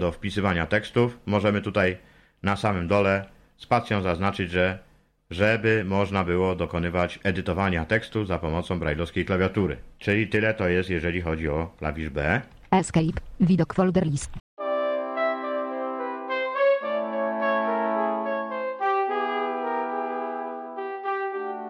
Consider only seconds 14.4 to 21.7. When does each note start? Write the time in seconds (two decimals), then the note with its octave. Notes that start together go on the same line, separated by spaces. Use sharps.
14.59 C4 E4 G4 D5
15.15 E5
15.43 D5
15.70 C5
15.99 B4
16.27 C5
16.55 C#5
16.83 A3 C#4 E4 D5
17.12 C#5
17.40 C#5
17.67 A#4
17.95 G#4
18.24 C#5
18.51 C5
18.80 G4
19.08 B3 E4 G4 G#4
19.64 A#4
19.92 G#4
20.77 G4
21.04 G4
21.32 A3 D4 F#4 G4